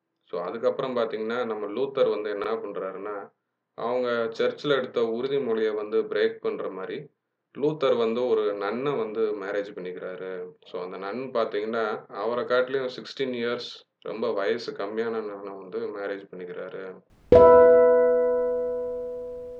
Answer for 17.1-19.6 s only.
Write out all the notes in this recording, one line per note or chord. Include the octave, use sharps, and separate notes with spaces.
B4 E5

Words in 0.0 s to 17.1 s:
ஸோ அதுக்கப்புறம் பார்த்தீங்கன்னா நம்ம லூத்தர் வந்து என்ன பண்ணுறாருன்னா அவங்க சர்ச்சில் எடுத்த உறுதிமொழியை வந்து பிரேக் பண்ணுற மாதிரி லூத்தர் வந்து ஒரு நன்னை வந்து மேரேஜ் பண்ணிக்கிறாரு. ஸோ அந்த நன் பார்த்தீங்கன்னா அவரை காட்டிலையும் சிக்ஸ்டீன் இயர்ஸ் ரொம்ப வயசு கம்மியான நன்னை வந்து மேரேஜ் பண்ணிக்கிறாரு.